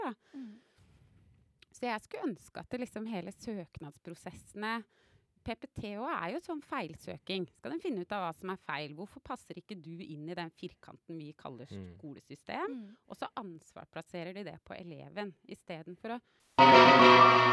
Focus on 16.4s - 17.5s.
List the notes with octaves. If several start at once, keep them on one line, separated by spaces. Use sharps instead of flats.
B2 A#5
A#2
B2
A#2 C#6
D6